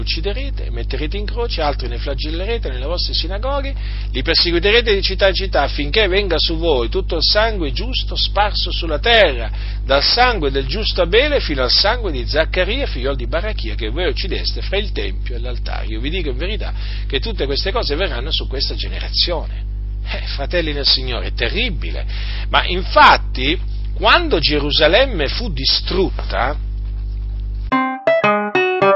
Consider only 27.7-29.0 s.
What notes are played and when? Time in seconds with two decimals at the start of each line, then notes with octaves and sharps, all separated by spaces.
27.72 C4
28.07 E5
28.24 G#3
28.55 F#4
28.82 G3